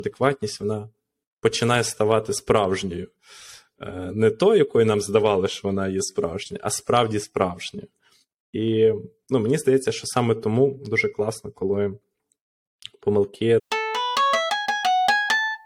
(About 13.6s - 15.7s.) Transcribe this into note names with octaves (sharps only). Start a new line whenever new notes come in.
A4
B4
C#5
E5
G#5
G#5
F#5
G#5
A5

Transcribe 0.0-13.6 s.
адекватність вона починає ставати справжньою. Е, не то, якою нам здавали, що вона є справжня, а справді справжня. І ну, мені здається, що саме тому дуже класно, коли помилки